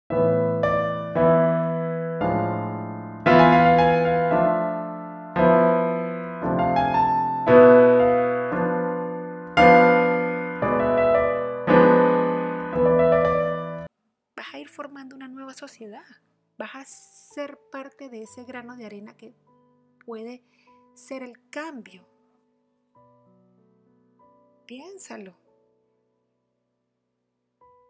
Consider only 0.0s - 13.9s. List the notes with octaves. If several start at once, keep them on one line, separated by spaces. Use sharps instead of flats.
A2 E3 B3 E5
D5
E3 B3 E4
A2 F3 G#3 D4 F4 F5
E3 B3 F4 E5
G#5
F5
F5
G#5
F5
F3 A3 D4 F4 E5
F3 B3 E4
C3 F3 A3 D4 F4
F5
G#5
A5
B2 B3 E4
F5
F3 B3 D4 F4
F3 B3 D4 F5
B2 G#3 B3 D5
E5
E5
D5
F3 G#3 B3 D4
E3 B3 E4 E5
D5
E5
D5
D5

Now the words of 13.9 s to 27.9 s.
vas a ir formando una nueva sociedad. Vas a ser parte de ese grano de arena que puede ser el cambio. Piénsalo.